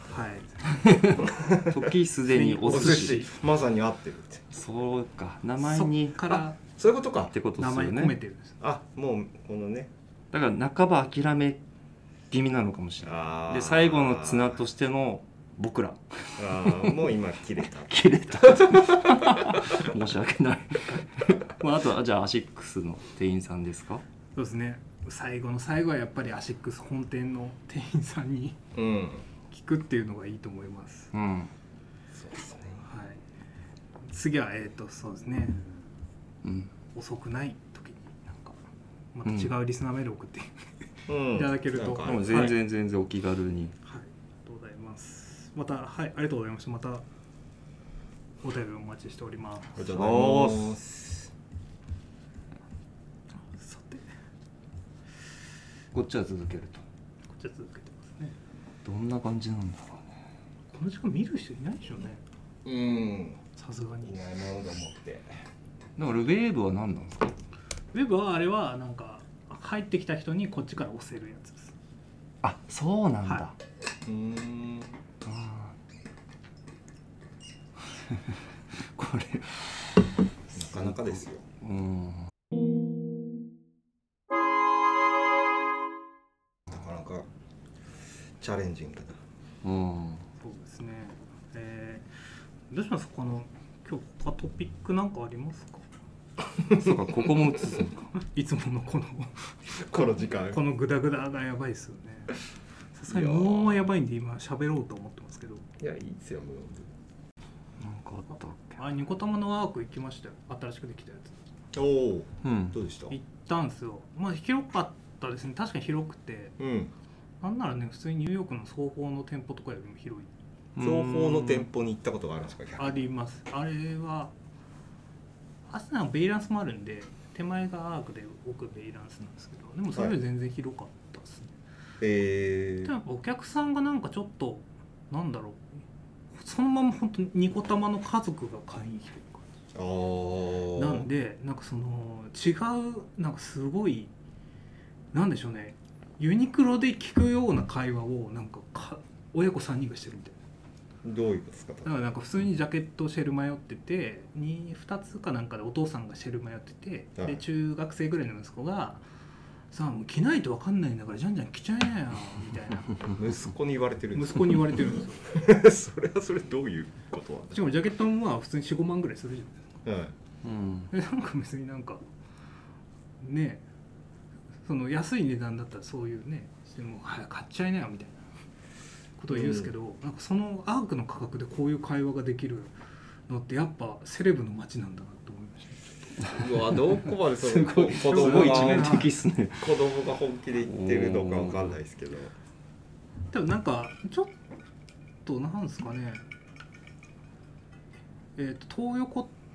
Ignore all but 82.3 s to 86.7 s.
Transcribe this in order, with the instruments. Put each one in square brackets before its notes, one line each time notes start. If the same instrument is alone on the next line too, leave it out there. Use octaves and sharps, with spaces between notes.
[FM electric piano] E3 A#3 B3
[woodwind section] C#4 E4 G#4 C6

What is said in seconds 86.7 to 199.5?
かなかチャレンジングなうんそうですね。えー、どうしますこの、今日他トピックなんかありますかそうかここも映すのか。いつものこの、この時間。このグダグダがやばいですよね。さすがにもうはやばいんで今喋ろうと思ってますけど。いやいいですよもう。なんかあったっけ？あニコタマのワーク行きましたよ。新しくできたやつ。おおうん。どうでした？行ったんですよ。まあ広かったですね。確かに広くて。うん。なんならね普通にニューヨークの双方の店舗とかよりも広い。双方の店舗に行ったことがあるんですかあります。あれはアスナはベイランスもあるんで手前がアークで奥ベイランスなんですけどでもそれより全然広かったですね、えー。でもやっぱお客さんがなんかちょっとなんだろうそのまま本当にニコタマの家族が会員してる感じ。なんでなんかその違うなんかすごいなんでしょうね。ユニクロで聞くような会話をなんかか 親子3人がしてるみたい どういうことですか？なだからなんか普通にジャケットシェル迷ってて 2, 2つかなんかでお父さんがシェル迷ってて、はい。で中学生ぐらいの息子が「さあもう着ないと分かんないんだからじゃんじゃん着ちゃえなよ」みたいな。息子に言われてるんです。息子に言われてるんですよ。それはそれどういうことなんしかもジャケットもまあ普通に45万ぐらいするじゃないですかはい。うん。でなんか別になんかねその安い値段だったらそういうねしても早く買っちゃいなよみたいなことを言うんですけど、なんかそのアークの価格でこういう会話ができるのってやっぱセレブの街なんだなと思いました。ねうわどこまでそ すごい子す供がごい一面的っすね。子供が本気で言ってるのかわかんないですけど。でもなんかちょっとなんですかね。えっ、と東横